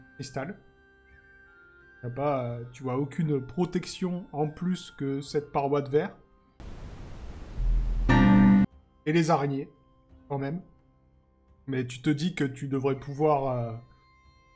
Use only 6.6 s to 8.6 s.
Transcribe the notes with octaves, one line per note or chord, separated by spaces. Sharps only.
E1
B2 F3 G3 C4 D4 A#5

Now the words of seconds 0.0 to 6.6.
cristal. Y a pas, euh, tu vois aucune protection en plus que cette paroi de verre.